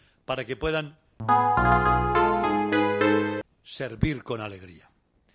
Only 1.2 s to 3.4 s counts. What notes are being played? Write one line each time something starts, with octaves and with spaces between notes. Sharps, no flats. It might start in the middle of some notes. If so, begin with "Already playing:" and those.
Already playing: A2
B3 G#4
B1 F4
G#4
F4
B1 G#4
G#3 F4 A4
G#2 G#4
G#2 G#4 B4
G#2 A4 C5